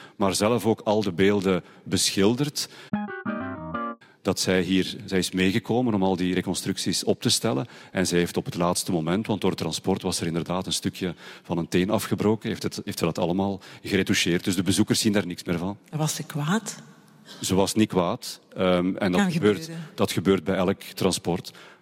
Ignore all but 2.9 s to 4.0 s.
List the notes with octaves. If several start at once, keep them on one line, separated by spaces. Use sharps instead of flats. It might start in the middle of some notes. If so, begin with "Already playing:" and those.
G#3 G#5
F#4 G4
G#3 A#3 D#4 G4 D5 D#5
G2 G3 C4 F#4 E5 G5
E2 G2 D#4
A#3 C#4 F4 D5